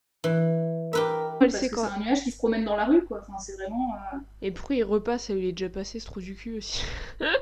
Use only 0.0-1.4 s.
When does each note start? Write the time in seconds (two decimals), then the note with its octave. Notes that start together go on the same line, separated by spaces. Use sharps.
0.24 E3
0.93 G4 A#4 B4 E5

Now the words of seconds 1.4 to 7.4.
elle sait quoi C'est un nuage qui se promène dans la rue, quoi. Enfin, c'est vraiment. Euh, et pourquoi il repasse? Elle lui est déjà passé, ce trou du cul aussi.